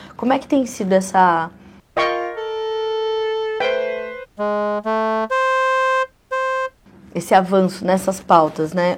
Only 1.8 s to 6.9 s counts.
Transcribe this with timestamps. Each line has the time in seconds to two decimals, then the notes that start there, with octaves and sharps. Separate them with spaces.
1.97 F4 A#4 D#5 G5 C#6
2.36 A4
3.60 A3 B4 C5 G5
4.39 G#3
4.85 A3
5.31 C5
6.32 C5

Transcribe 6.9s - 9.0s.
esse avanço nessas pautas, né?